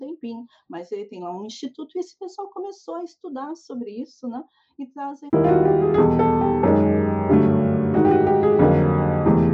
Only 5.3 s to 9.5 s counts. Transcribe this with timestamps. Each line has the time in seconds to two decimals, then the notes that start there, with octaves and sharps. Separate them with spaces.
5.33 D#2 D#3 G3 A#3 E4
5.44 F4
5.48 F#4
5.65 G4
5.81 G#4
5.94 G#4
5.98 E2 B2 G3 A4
6.19 A4
6.41 G4
6.63 F#2 D#3 G#3
7.29 G2 D3 F#3 A3
7.94 G#2 D#3 G#3 F#4
8.05 G4
8.11 F#4
8.27 G4
8.43 G#4
8.59 F2 D3 F#3 A#3
9.26 E2 C3 E3 A3